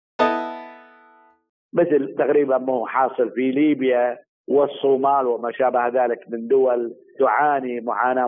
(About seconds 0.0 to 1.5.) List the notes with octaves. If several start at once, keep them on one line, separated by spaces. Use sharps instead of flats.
B3 E4 A4 D#5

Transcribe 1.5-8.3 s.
مثل تقريبا ما هو حاصل في ليبيا والصومال وما شابه ذلك من دول تعاني معاناة